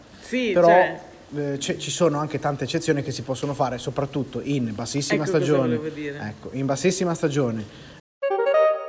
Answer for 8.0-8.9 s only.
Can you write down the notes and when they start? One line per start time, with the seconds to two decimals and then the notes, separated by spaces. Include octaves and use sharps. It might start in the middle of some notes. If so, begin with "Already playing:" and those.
8.22 C#5
8.30 G4
8.38 A#4
8.46 C#5
8.53 D#5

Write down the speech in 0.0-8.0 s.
Sì però cioè eh, ci sono anche tante eccezioni che si possono fare, soprattutto in bassissima ecco stagione. Ecco, in bassissima stagione.